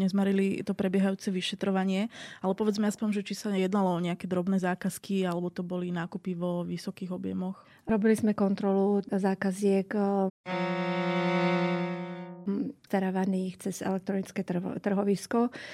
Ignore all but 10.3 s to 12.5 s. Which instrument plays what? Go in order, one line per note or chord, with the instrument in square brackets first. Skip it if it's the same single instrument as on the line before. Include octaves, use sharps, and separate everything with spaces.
[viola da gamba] F3 F#3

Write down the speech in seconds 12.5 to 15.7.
starávaných cez elektronické trhovisko,